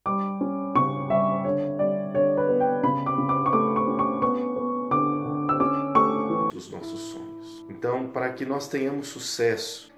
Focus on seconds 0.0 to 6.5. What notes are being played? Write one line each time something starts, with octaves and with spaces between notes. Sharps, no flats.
G3 D6
C#4
C#3 C#6
G3 E5
D3 C#5
G3 D5
D3 C#5
B4
B3
G5
C#3 B5
D6
C#3
D6
C#6
A3 D6
C#6
C#4
C#6
B3 C#6
B3
D3 D6
D3
E6
C#4 D6
A3 C#6
E3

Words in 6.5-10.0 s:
dos nossos sonhos. Então, para que nós tenhamos sucesso,